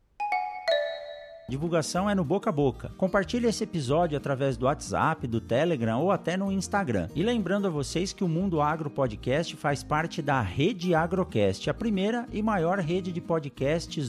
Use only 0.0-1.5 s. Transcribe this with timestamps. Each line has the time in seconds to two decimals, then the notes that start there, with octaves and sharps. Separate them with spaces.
0.20 G#5
0.32 F#5
0.68 E5
0.71 D5